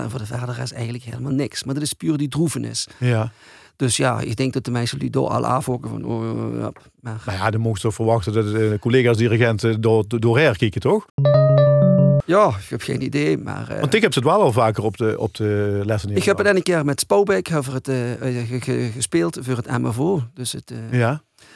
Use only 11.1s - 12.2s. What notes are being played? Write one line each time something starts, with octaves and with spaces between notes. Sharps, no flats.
C#3
D5
C#3 D#5
C#3
D5
C#3
F#3
C#3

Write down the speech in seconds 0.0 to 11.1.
En voor de verder is eigenlijk helemaal niks. Maar dat is puur die droevenis. Ja. Dus ja, ik denk dat de mensen die door al afhokken van... Oh, ja, maar, Nou ja, dan mocht je toch verwachten dat de collega's dirigenten door, door herkijken, toch?